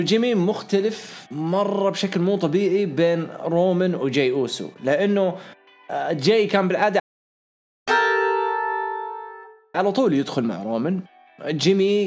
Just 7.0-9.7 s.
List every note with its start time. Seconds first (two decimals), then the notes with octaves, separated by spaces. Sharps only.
7.88 G4 A4 A#4